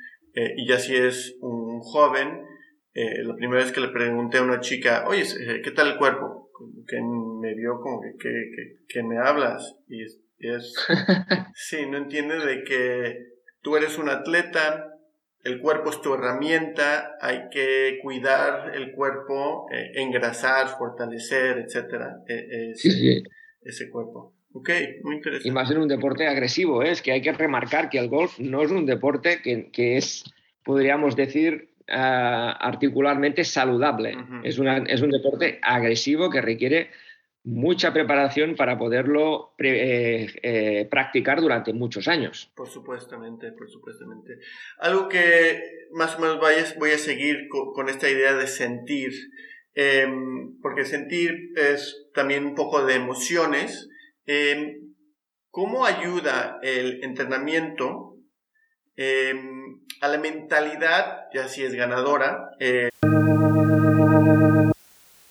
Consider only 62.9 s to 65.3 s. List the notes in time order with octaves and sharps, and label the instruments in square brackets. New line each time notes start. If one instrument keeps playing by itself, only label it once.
[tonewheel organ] A2 D#3 D#4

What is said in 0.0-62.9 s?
Eh, y ya si es un joven, la primera vez que le pregunté a una chica, oye, ¿qué tal el cuerpo? Que me vio como que, que, que, me hablas. Y es, es sí, no entiende de que tú eres un atleta, el cuerpo es tu herramienta, hay que cuidar el cuerpo, eh, engrasar, fortalecer, etcétera, e, ese cuerpo. Ok, muy interesante. Y más en un deporte agresivo, ¿eh? es que hay que remarcar que el golf no es un deporte que, es, podríamos decir, ah, articularmente saludable. es, una, es un deporte agresivo que requiere mucha preparación para poderlo eh, eh, practicar durante muchos años. Por supuestamente, por supuestamente. Algo que más o menos voy a seguir con, esta idea de sentir, em, porque sentir es también un poco de emociones. Em, ¿Cómo ayuda el entrenamiento em, a la mentalidad, ya si es ganadora,